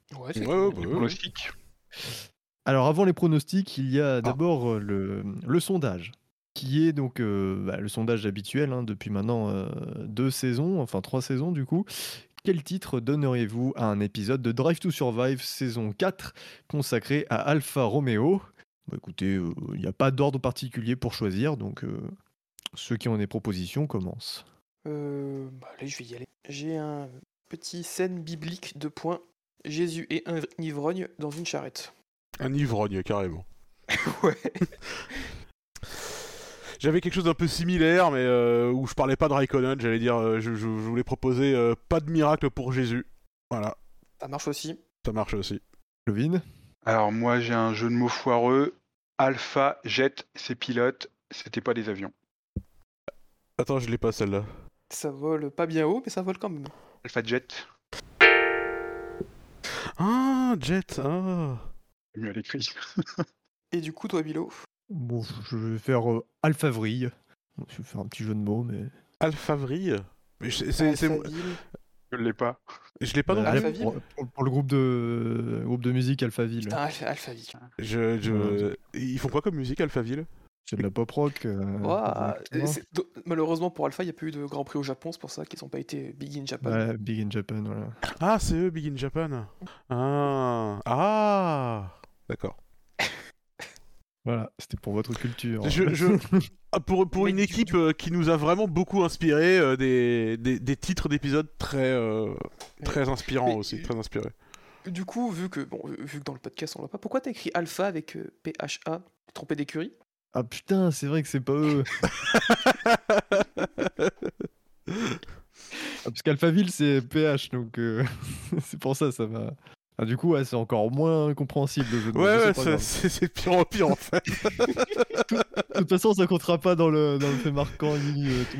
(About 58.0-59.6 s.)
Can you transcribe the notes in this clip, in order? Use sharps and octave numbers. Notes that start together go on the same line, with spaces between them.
F4 G4 A4 A#4 D#5